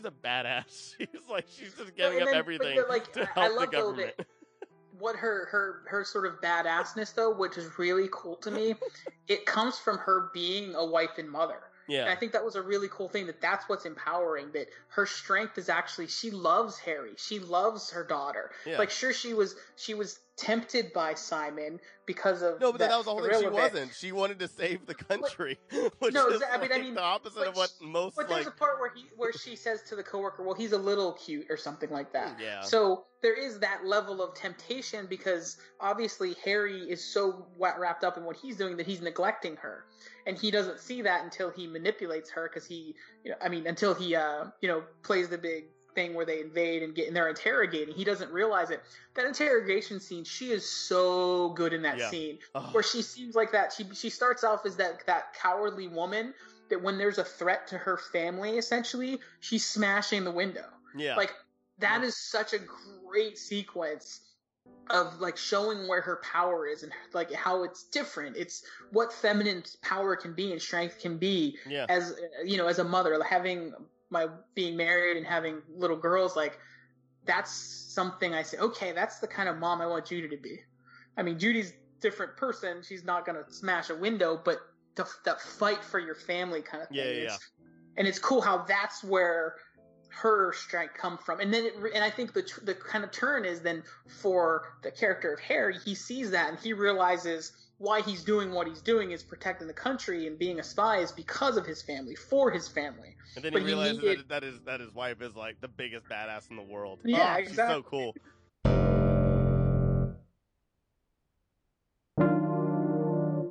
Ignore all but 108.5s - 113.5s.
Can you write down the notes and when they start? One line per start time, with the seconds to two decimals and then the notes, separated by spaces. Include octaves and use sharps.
108.64 F1 G2
112.18 D#3 F#3 D4 F4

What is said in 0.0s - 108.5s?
a badass. She's like she's just giving up everything like, to help the government. what her her her sort of badassness though, which is really cool to me, it comes from her being a wife and mother. And I think that was a really cool thing that that's what's empowering that her strength is actually she loves Harry. She loves her daughter. Yeah. Like sure she was she was tempted by Simon because of No, but that, was the whole thing. She wasn't. She wanted to save the country, which No, is I mean- I mean, the opposite but of what sh- most But there's like. a part where he where she says to the coworker, "Well, he's a little cute" or something like that. Yeah. So there is that level of temptation because obviously Harry is so wrapped up in what he's doing that he's neglecting her, and he doesn't see that until he manipulates her because he, you know, I mean, until he, uh, you know, plays the big thing where they invade and get and they're interrogating. He doesn't realize it. That interrogation scene, she is so good in that Yeah. scene Oh, where she seems like that. She she starts off as that that cowardly woman that when there's a threat to her family, essentially, she's smashing the window. yeah, Like that is such a great sequence of like showing where her power is and like how it's different. It's what feminine power can be and strength can be yeah, as you know as a mother having my being married and having little girls like that's something I say, okay, that's the kind of mom I want Judy to be. I mean, Judy's different person. She's not going to smash a window, but the, that fight for your family kind of thing. Yeah, yeah, And it's- And it's cool how that's where her strength come from. And then, it, and I think the the kind of turn is then for the character of Harry. He sees that and he realizes why he's doing what he's doing is protecting the country and being a spy is because of his family, for his family. And then But he he realizes needed- that, that is that his wife is like the biggest badass in the world. Yeah, oh, she's so cool.